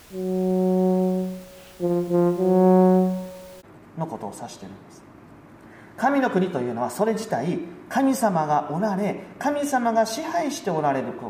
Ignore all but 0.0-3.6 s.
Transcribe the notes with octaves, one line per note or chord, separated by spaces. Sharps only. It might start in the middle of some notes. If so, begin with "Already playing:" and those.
F#3
F3
F3
F#3